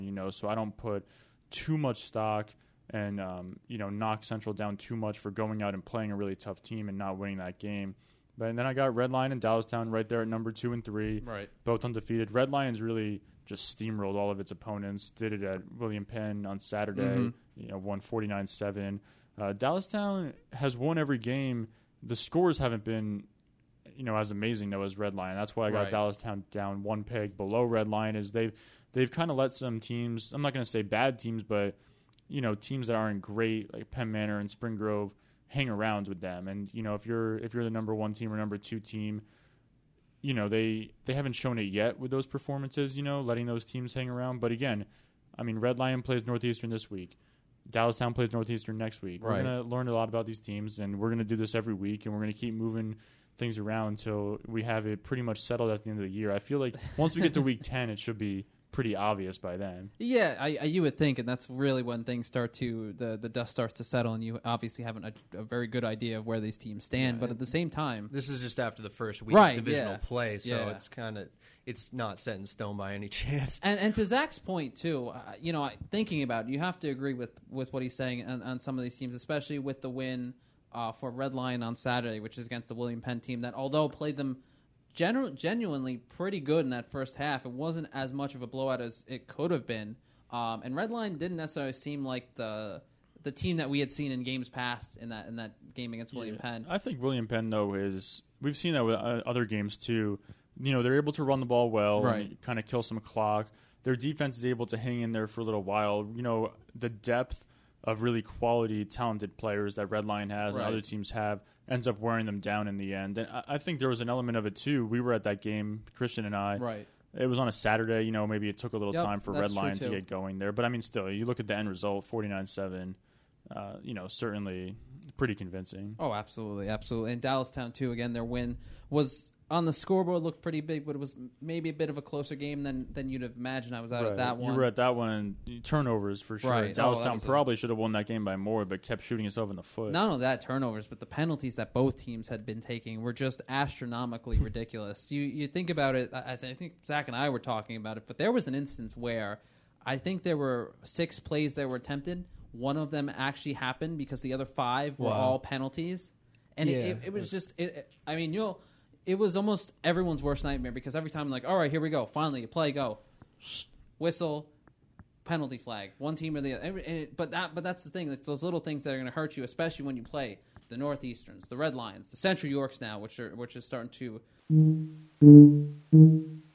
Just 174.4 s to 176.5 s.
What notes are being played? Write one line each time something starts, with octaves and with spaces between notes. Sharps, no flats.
D#3
D3
D#3